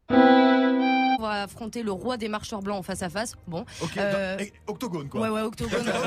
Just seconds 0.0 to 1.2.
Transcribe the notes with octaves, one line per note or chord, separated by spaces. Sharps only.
B3 C4 E4 B4
G5